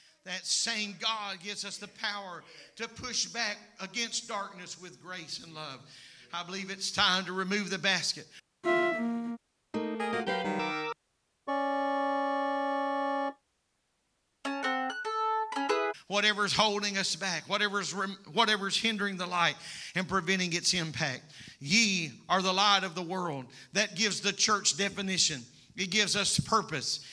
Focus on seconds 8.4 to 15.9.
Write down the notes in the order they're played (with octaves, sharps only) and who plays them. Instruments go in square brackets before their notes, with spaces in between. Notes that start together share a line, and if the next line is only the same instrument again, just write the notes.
[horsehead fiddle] F4 E5
A#3
[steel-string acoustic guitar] A3 A#3 [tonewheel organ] D#4
[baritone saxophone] G#4 [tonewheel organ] A#4 D#5
[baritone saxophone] A#3 [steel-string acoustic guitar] F4 F#4
[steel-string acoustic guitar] F#3 B4 F5 [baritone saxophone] G4 [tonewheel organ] A#4 G6
[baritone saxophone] D#3 [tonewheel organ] G3
[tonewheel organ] A#4 D6 E6
[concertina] C#4 D5 C#6
[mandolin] C#4 A5
C4 F#5
F#6
A4
C#4 B5
E4 G#4 B4